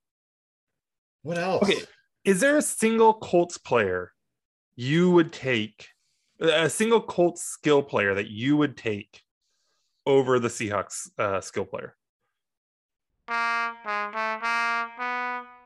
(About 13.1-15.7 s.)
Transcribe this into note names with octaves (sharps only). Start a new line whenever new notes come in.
A#3
G#3
A3
A#3
B3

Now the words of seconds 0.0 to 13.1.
what else? Okay. Is there a single Colts player you would take, a single Colts skill player that you would take over the Seahawks uh, skill player?